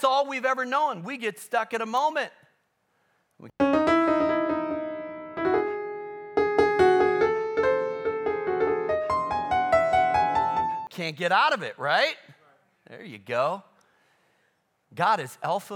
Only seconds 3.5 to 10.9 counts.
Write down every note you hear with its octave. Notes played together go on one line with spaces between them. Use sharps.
C#4
D#4
E4
D#4
D#4
E4
D#4
D#4
E4
F#4
G#4
G#4
G#4
F#4
G#4
A4
A4
C5
A4
G#4
F#4
A4
G#4
D#5
C6
G#5
F#5
E5
F#5
G#5
A5
A5